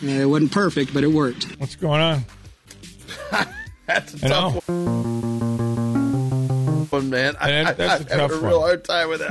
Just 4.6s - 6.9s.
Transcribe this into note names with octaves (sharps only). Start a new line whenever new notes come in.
F3
A#2
A#2
A#2
A#2
A#2
A#2
C#4
C3
C3
C3
D#3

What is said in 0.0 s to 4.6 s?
Uh, it wasn't perfect, but it worked. What's going on? That's a I tough know.